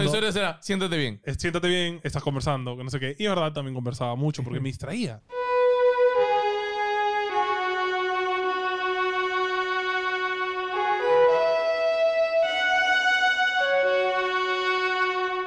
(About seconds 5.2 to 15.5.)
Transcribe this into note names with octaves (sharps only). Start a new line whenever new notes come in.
B4
G#4
F#4
F#4
G#4
B4
E5
F#5
C#5
F#4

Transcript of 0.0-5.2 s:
profesores era, siéntate bien. "Eh, Siéntate bien, estás conversando, que no sé qué. Y en verdad también conversaba mucho porque me distraía.